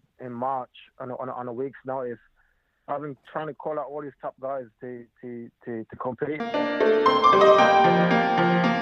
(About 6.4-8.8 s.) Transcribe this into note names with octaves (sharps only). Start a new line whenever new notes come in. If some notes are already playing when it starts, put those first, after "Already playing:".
Already playing: A#3
D4
A3
C4 C6
D6
G3
D#5
A#3 G5
F3
A#3
F3
A#3